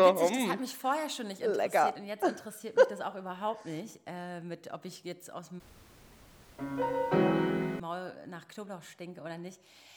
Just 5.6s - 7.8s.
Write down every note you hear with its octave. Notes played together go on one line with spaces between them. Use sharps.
C#3
B4 C5 A#5
E3 F#3 G#3 C4 F#4